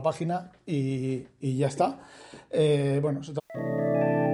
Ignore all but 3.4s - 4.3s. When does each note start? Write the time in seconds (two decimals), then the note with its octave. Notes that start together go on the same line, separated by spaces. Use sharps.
3.50 E5
3.54 C3 E3 A3 D4 C#5 D#5
3.78 D5 E5
3.95 G#5
4.01 G5 A5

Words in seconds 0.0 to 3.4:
página y, ya está. Eh, bueno, se te